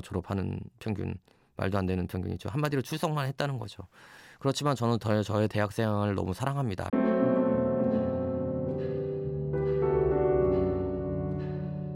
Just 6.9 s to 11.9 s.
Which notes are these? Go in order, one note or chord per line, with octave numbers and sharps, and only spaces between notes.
F#3 A3 C4
B2
A3 C4
E2
F#2 A3 C4
F#3
D3
E3 G4 B4
E3
D2
E3 G4 B4
C2 F#4 A4
C2 D4 F#4
F#2
F#2
D3
F#3
F#3